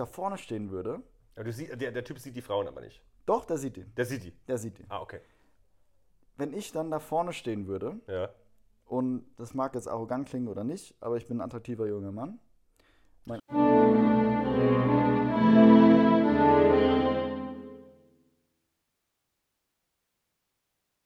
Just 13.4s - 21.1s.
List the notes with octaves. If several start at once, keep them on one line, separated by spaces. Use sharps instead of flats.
C2 B2 A3 D4
D4
C2 B2 G#3 C4
D4
F2 C3 E3 A3 E4
E2 D3 G#3 D4
C4